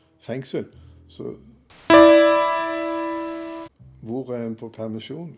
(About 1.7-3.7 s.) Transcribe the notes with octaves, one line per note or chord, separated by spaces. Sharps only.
E4 D5